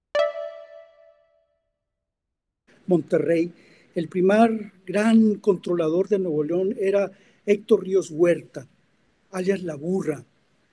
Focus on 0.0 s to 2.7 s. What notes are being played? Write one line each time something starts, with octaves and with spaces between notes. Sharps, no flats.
D5 E5